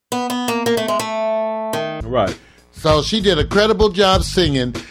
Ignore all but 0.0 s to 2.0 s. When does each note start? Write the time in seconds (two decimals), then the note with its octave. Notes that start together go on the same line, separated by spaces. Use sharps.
0.12 B3
0.30 B3
0.48 A#3
0.66 A#3
0.77 A3
0.88 G#3
0.99 A3
1.73 D#3